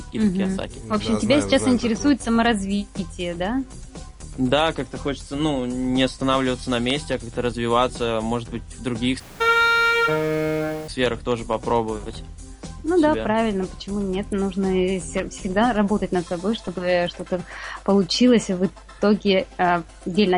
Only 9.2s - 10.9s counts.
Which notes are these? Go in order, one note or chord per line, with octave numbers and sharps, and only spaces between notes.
A#4
D#3